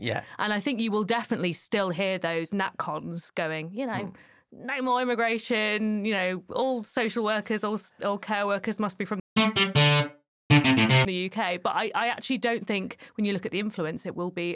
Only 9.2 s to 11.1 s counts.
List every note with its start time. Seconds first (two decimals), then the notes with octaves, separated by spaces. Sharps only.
9.37 A3
9.56 G3
9.76 D3
10.51 D3
10.64 C3
10.77 A2
10.89 C3